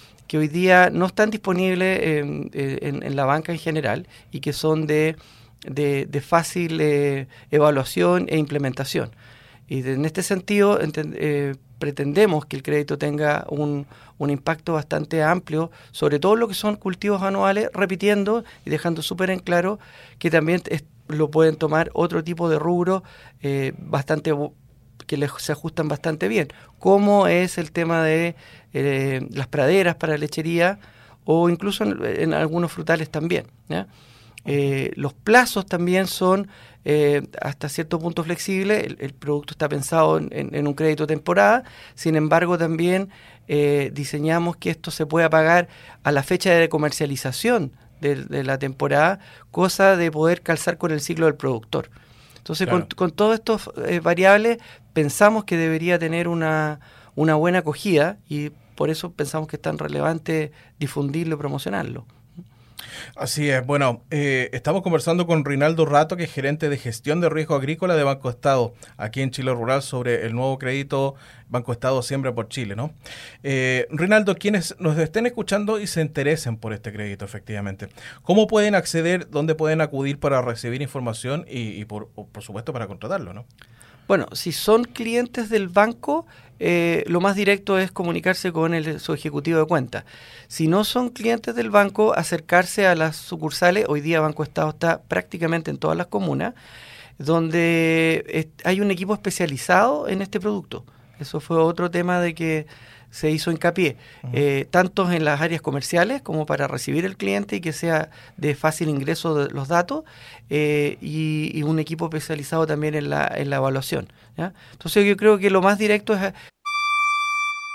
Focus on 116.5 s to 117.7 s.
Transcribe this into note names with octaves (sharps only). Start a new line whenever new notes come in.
D6